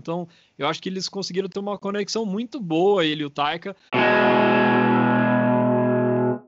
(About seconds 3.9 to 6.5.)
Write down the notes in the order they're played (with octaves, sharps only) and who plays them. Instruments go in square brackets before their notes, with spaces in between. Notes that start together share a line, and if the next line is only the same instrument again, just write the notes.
[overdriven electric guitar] B2 G#3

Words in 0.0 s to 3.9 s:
Então, eu acho que eles conseguiram ter uma conexão muito boa, ele e o Taika,